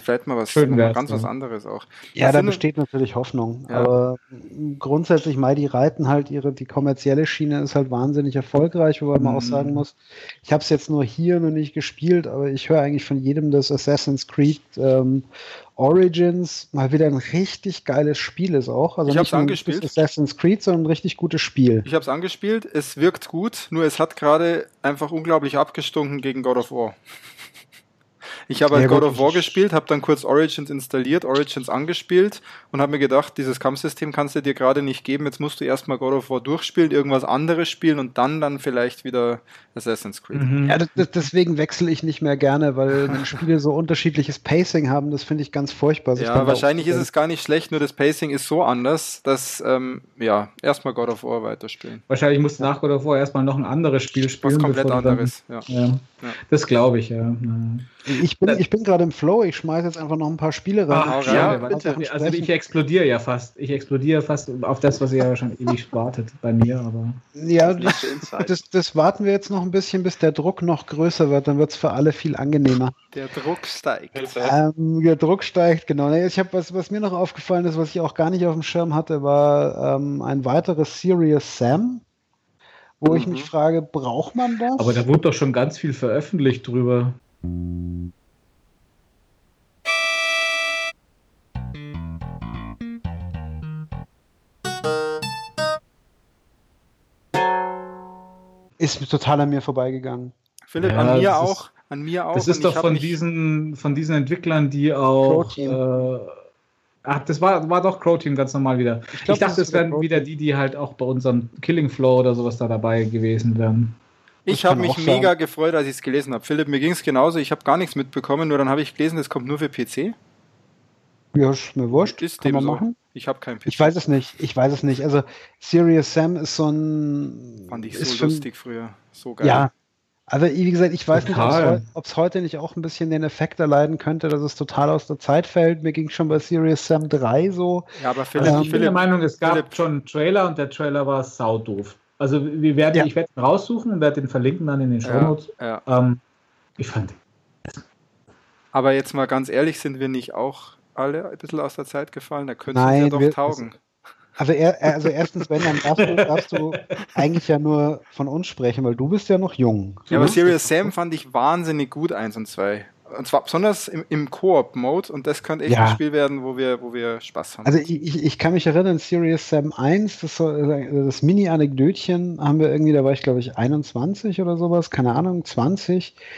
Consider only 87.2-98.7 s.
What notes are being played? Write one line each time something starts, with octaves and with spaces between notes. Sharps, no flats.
F2
E5 D6
B1
D3
E2
E1
A1
A1
A#3
E2
F2
D#2
D#3
E1
F#4
D#3
A5
D#4
F#3 A4 C5 G#5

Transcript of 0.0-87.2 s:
Vielleicht mal was ganz ja. was anderes auch. Ja, was da besteht natürlich Hoffnung. Aber grundsätzlich, mal die reiten halt ihre, die kommerzielle Schiene ist halt wahnsinnig erfolgreich, wobei man mhm. auch sagen muss, ich habe es jetzt nur hier noch nicht gespielt, aber ich höre eigentlich von jedem, dass Assassin's Creed ähm, Origins mal wieder ein richtig geiles Spiel ist auch. Also ich habe es angespielt. Assassin's Creed, sondern ein richtig gutes Spiel. Ich habe es angespielt. Es wirkt gut, nur es hat gerade einfach unglaublich abgestunken gegen God of War. Ich habe halt God of War gespielt, habe dann kurz Origins installiert, Origins angespielt und habe mir gedacht, dieses Kampfsystem kannst du dir gerade nicht geben, jetzt musst du erstmal God of War durchspielen, irgendwas anderes spielen und dann dann vielleicht wieder Assassin's Creed. Mhm. Ja, das, deswegen wechsle ich nicht mehr gerne, weil wenn Spiele so unterschiedliches Pacing haben, das finde ich ganz furchtbar. Also ja, wahrscheinlich ist es gar nicht schlecht, nur das Pacing ist so anders, dass, ähm, ja, erstmal God of War weiterspielen. Wahrscheinlich musst du nach God of War erstmal noch ein anderes Spiel spielen. Was komplett anderes, dann, ja. ja. Das glaube ich, ja. Ich ich bin gerade im Flow, ich schmeiße jetzt einfach noch ein paar Spiele rein. Ach, ja, bitte. Also ich explodiere ja fast. Ich explodiere fast auf das, was ihr ja schon ewig wartet bei mir, aber. Ja, das, das, das, warten wir jetzt noch ein bisschen, bis der Druck noch größer wird, dann wird es für alle viel angenehmer. Der Druck steigt. Ähm, der Druck steigt, genau. Ich habe was, was mir noch aufgefallen ist, was ich auch gar nicht auf dem Schirm hatte, war ähm, ein weiteres Serious Sam wo mhm. ich mich frage, braucht man das? Aber da wurde doch schon ganz viel veröffentlicht drüber.